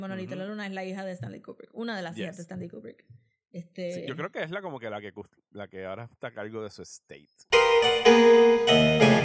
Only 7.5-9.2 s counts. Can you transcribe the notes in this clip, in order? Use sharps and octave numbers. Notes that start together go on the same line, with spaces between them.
G4 A#4 B4 F5 C6 D#6
D5 F#5
A#3 B3 G#4 A#4 B4
D#2 D#5 E5 F#5
F2 A2 C#3 D4 G4 G#5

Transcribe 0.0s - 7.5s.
monolito de la luna es la hija de Stanley Kubrick, una de las hijas de Stanley Kubrick. Este, yo creo que es la como que la que la que ahora está a cargo de su estate,